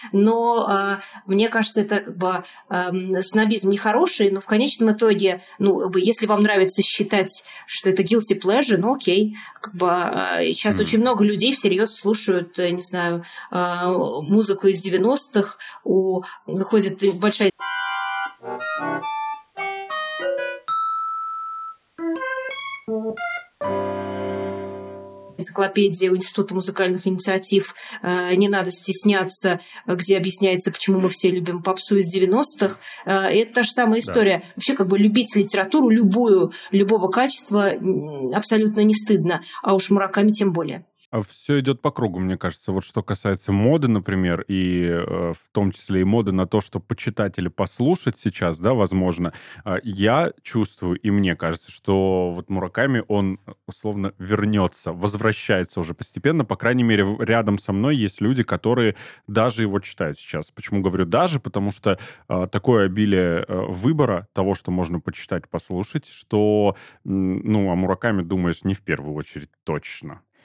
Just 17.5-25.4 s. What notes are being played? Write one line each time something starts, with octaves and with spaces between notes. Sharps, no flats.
G5 B5 C6 D6 F6 F#6
B2 G3 A#3
D#5 D#6 F6
G2 C3 E3 A#3 D4 F#4
A5 D6
G4 E5 G5 D6
D#5 C#6 D#6
F4 C5 C#5
B4 D5
E6
E4
C5
C#6
A3
F5
G2 C3 F3 D5 B5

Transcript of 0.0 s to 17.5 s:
но э, мне кажется, это как бы э, снобизм нехороший, но в конечном итоге, ну, если вам нравится считать, что это guilty pleasure, ну окей, как бы э, сейчас mm. очень много людей всерьез слушают, э, не знаю, э, музыку из 90-х, у, выходит большая